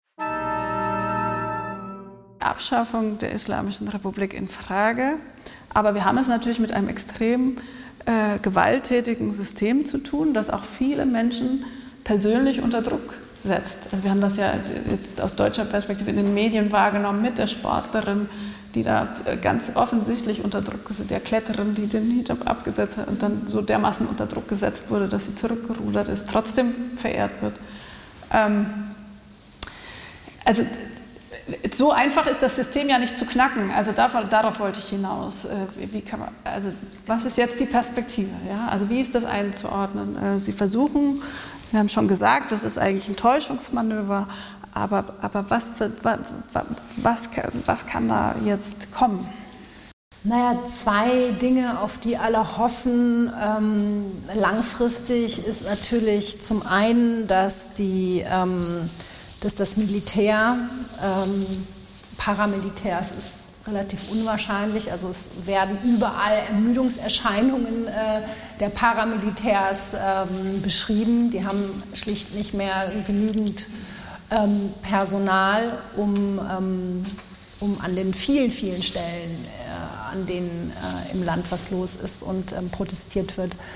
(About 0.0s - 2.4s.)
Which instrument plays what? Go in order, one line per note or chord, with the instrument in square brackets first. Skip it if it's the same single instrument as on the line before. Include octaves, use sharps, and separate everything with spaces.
[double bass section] A#1 B2 G3 [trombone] D#4 [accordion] A5 [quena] E6